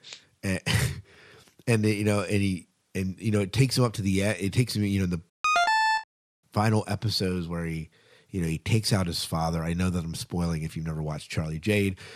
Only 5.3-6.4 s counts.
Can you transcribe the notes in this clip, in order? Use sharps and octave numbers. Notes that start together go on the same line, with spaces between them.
D#6
F5
A5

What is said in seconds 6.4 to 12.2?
final episodes where he, you know, he takes out his father. I know that I'm spoiling if you've never watched Charlie Jade,